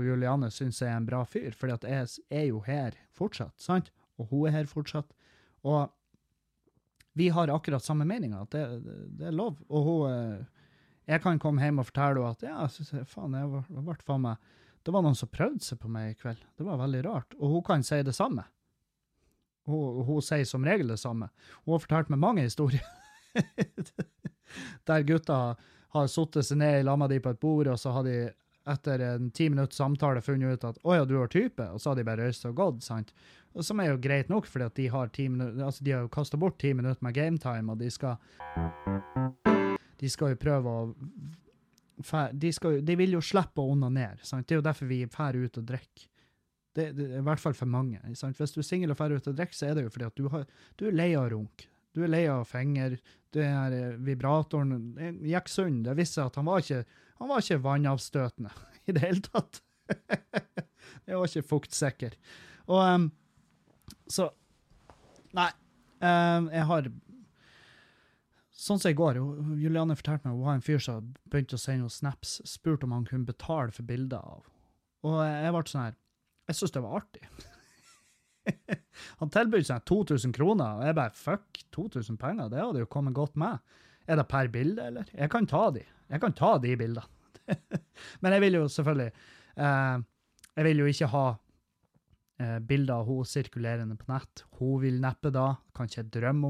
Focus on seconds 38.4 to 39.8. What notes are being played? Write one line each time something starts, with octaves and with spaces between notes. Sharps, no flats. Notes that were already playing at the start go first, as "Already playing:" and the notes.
Already playing: D2
E2
G2
C3
A2 G3 A3 D4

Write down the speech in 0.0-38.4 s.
Juliane synes jeg er en bra fyr, at jeg er jo her fortsatt. sant? Og hun er her fortsatt. Og vi har akkurat samme meninger, at det, det, er lov. Og hun eh, Jeg kan komme hjem og fortelle henne at ja, faen, jeg ble faen meg Det var noen som prøvde seg på meg i kveld. Det var veldig rart. Og hun kan si det samme. Hun, hun sier som regel det samme. Hun har fortalt meg mange historier. Der gutta har satt seg ned i lag med de på et bord, og så har de etter en ti minutts samtale funnet ut at 'å ja, du har type', og så har de bare røyst og gått. sant? Og Som er jo greit nok, fordi de har altså har jo kasta bort ti minutter med gametime, og de skal,